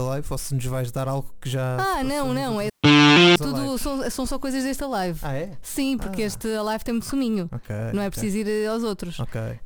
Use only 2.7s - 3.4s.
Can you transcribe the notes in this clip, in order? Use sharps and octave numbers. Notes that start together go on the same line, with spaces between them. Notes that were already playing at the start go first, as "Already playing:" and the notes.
D3
F3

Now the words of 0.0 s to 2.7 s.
Alive, ou se nos vais dar algo que já. ah, não, não. É